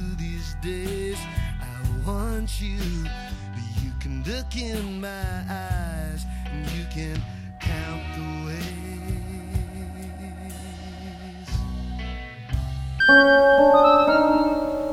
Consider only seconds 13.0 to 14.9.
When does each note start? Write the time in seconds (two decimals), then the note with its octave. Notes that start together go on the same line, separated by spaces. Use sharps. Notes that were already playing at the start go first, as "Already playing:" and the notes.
Already playing: G6
13.09 C#4
13.58 D4
13.73 D#6
13.83 E6
14.07 D#4 F6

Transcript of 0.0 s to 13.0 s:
these days, I want you. but You can look in my eyes and you can count the